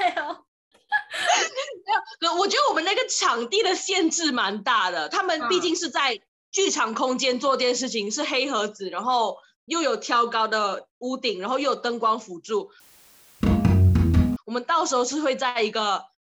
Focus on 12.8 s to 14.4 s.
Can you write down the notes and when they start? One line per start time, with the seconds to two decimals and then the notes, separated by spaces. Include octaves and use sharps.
13.43 G#3 A#3
13.65 F#2
13.95 E2
14.14 G#3 B3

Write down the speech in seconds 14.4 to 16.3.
我们到时候是会在一个